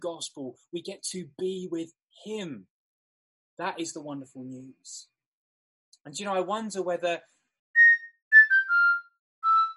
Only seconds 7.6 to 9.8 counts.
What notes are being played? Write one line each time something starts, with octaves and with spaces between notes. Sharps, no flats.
A#6
A6
G6
F6
E6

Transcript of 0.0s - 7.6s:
gospel. We get to be with him. That is the wonderful news. And you know, I wonder whether